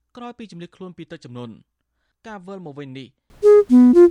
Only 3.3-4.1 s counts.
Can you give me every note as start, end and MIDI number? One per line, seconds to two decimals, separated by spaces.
3.43 3.59 68
3.70 3.94 59
3.94 4.04 65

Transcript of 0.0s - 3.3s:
ក្រោយពីជំនឿខ្លួនពីទឹកចំនួនការវិលមកវិញនេះ